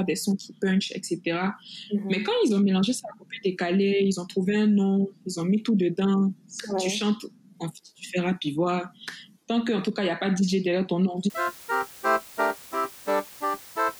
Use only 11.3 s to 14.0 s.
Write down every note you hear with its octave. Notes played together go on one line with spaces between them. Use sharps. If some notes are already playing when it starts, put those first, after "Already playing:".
F4 C5 E5
C4 G4 A#4
A3 E4 G4 C5
A3 D4 G4 A#4
C4 E4 G4
G3 D4 A4
D4 G4 D5
E4 A4 C5